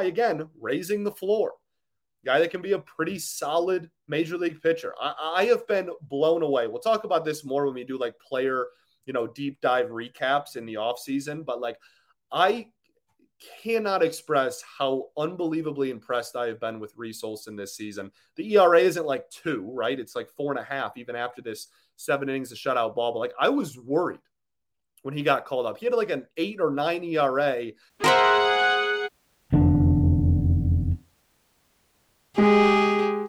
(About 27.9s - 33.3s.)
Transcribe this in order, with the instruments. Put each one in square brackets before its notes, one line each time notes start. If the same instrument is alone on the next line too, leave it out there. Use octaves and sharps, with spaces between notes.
[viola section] G#4 F#5 [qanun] A#4 C5 E5
[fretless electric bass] F1 E2 D3 D4
[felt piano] G#3 [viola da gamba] G4 G#4